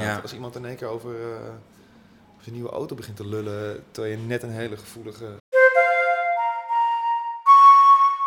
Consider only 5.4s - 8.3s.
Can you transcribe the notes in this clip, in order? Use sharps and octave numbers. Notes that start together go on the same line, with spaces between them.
C5
F5
A#5
A#5
C#6